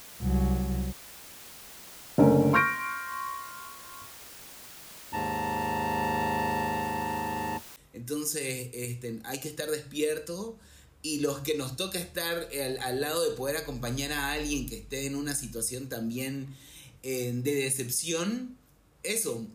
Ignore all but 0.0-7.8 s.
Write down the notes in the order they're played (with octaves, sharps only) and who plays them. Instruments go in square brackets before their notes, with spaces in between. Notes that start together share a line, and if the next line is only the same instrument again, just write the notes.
[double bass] C2 F#3
[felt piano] F#1 D3 A3 C#4 A#4
C6 C#6 F6 G6 A#6 D7
[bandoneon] D#2 G#2 A5 A#5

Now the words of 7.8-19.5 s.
Entonces, este, hay que estar despierto y los que nos toca estar al, lado de poder acompañar a alguien que esté en una situación también eh, de decepción, eso,